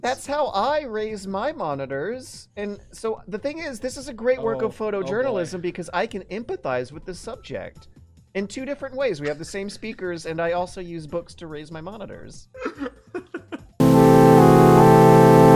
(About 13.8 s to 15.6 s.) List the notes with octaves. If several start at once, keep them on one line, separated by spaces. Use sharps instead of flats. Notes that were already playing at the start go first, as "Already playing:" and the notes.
Already playing: C3 E3 A3 C4
G4 A4
F#4 G#4
G4 A4